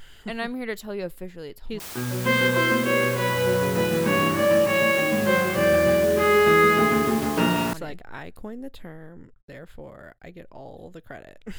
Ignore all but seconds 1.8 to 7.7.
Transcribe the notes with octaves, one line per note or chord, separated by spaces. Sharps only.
B2
F#3
B3 C5
B2
E4 C5
B3
G3 C#5
B2
F#3 B4
F#2
F#3
C#3
A1 B4
E3
G2 C#5
E3
A1 D5
A1
A1 C#5
A1
D#3
G#2
F#3 C5
F#3
E2 D5
E2
E2
G#3
G#3 G#4
G#3
E3
G#3
D2
D2
D2
D2
A#1 A#4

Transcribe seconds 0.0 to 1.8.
And I'm here to tell you officially it's haunted.